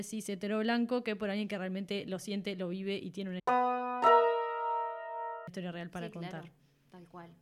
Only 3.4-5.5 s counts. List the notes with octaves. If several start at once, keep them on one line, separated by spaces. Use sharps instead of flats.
B3 D#6
A#4 D#5 E5 A#5